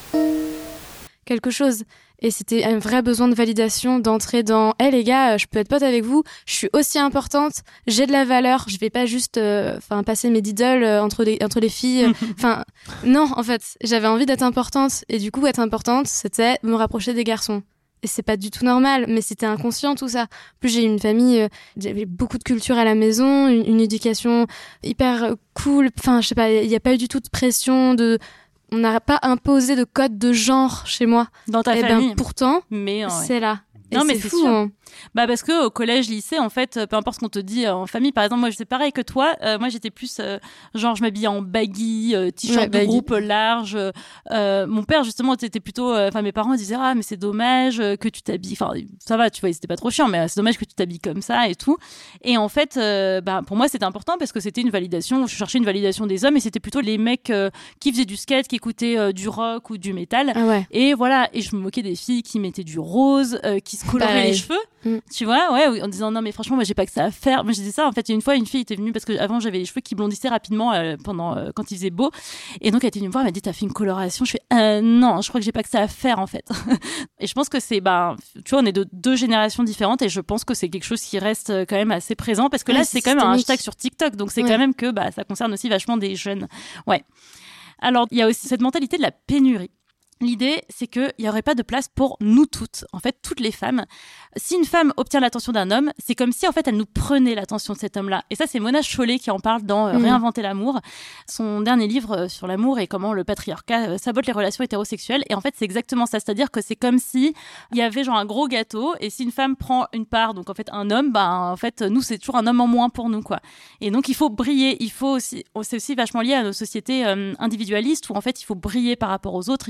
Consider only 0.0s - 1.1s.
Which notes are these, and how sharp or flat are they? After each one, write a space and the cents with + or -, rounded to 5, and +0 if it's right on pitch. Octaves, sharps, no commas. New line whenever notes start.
D#4 +0 A#4 +0 E5 +0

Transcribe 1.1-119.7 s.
quelque chose. Et c'était un vrai besoin de validation, d'entrer dans «Hé les gars, euh, je peux être pote avec vous, je suis aussi importante, j'ai de la valeur, je vais pas juste euh, enfin passer mes diddles euh, entre, les, entre les filles. Enfin, non, en fait, j'avais envie d'être importante. Et du coup, être importante, c'était me rapprocher des garçons. Et c'est pas du tout normal, mais c'était inconscient tout ça. En plus, j'ai eu une famille, euh, j'avais beaucoup de culture à la maison, une, une éducation hyper euh, cool. Enfin, je sais pas, il n'y a pas eu du tout de pression, de... On n'a pas imposé de code de genre chez moi. Dans ta Et famille. ben pourtant, mais ouais. c'est là. Et Non, mais c'est fou. hein. Bah parce que au collège, lycée, en fait, euh, peu importe ce qu'on te dit euh, en famille, par exemple, moi j'étais pareil que toi. euh, moi j'étais plus euh, genre je m'habillais en baggy, euh, t-shirt Ouais, de baggy. groupe large. mon père justement c'était plutôt, enfin mes parents disaient ah mais c'est dommage que tu t'habilles. Enfin ça va, tu vois, c'était pas trop chiant, mais euh, c'est dommage que tu t'habilles comme ça et tout. Et en fait, bah pour moi c'était important parce que c'était une validation. Je cherchais une validation des hommes et c'était plutôt les mecs qui faisaient du skate, qui écoutaient du rock ou du métal. Ah ouais. Et voilà, et je me moquais des filles qui mettaient du rose, qui se coloraient Pareil. les cheveux, Mm. tu vois, ouais, en disant non mais franchement moi j'ai pas que ça à faire. Moi je disais ça en fait, il y a une fois une fille était venue parce que avant j'avais les cheveux qui blondissaient rapidement euh, pendant euh, quand il faisait beau, et donc elle était venue me voir, elle m'a dit t'as fait une coloration, je fais euh, non, je crois que j'ai pas que ça à faire en fait. et je pense que c'est ben tu vois on est de deux générations différentes et je pense que c'est quelque chose qui reste euh, quand même assez présent parce que là c'est c'est quand même un hashtag sur TikTok, donc c'est Ouais. quand même que bah ça concerne aussi vachement des jeunes, ouais. Alors, il y a aussi cette mentalité de la pénurie. L'idée, c'est qu'il n'y aurait pas de place pour nous toutes, en fait, toutes les femmes. Si une femme obtient l'attention d'un homme, c'est comme si, en fait, elle nous prenait l'attention de cet homme-là. Et ça, c'est Mona Chollet qui en parle dans euh, Mhm. Réinventer l'amour, son dernier livre euh, sur l'amour et comment le patriarcat euh, sabote les relations hétérosexuelles. Et en fait, c'est exactement ça. C'est-à-dire que c'est comme si il y avait genre un gros gâteau et si une femme prend une part, donc en fait, un homme, bah, en fait, nous, c'est toujours un homme en moins pour nous, quoi. Et donc, il faut briller. Il faut aussi, c'est aussi vachement lié à nos sociétés euh, individualistes où en fait, il faut briller par rapport aux autres.